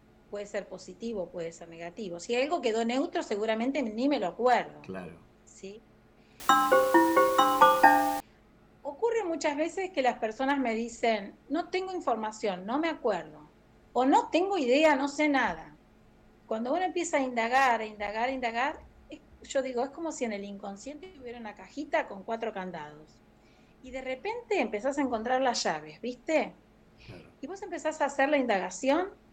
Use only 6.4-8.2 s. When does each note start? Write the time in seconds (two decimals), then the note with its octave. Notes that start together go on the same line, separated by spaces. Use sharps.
6.49 D4 C6 E6
6.72 G4 C5
6.94 E4
7.17 G4 C5
7.38 D4 C6 E6
7.61 C5 A5 D6
7.83 D4 E5 A5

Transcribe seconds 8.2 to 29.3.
Ocurre muchas veces que las personas me dicen, no tengo información, no me acuerdo, o no tengo idea, no sé nada. Cuando uno empieza a indagar, a indagar, a indagar, yo digo, es como si en el inconsciente hubiera una cajita con cuatro candados. Y de repente empezás a encontrar las llaves, ¿viste? Y vos empezás a hacer la indagación